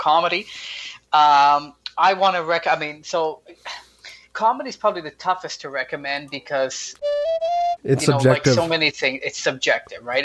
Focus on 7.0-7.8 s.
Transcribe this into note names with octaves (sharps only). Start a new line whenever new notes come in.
D5
E5
E5
F5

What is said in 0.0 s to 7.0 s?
comedy. Um, I want to rec. I mean, so comedy is probably the toughest to recommend because